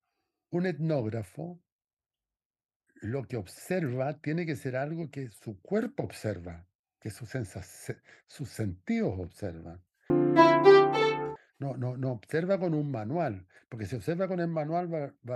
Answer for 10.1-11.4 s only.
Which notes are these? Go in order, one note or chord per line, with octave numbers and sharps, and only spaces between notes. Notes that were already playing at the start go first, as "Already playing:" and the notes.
Already playing: D3 F3 C4 F4
E4
G4
A4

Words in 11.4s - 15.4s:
No, no, no observa con un manual, porque si observa con el manual va, va